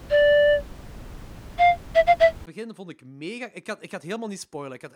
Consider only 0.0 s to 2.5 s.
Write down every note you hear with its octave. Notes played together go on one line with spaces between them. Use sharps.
D5
F5
E5
F5
E5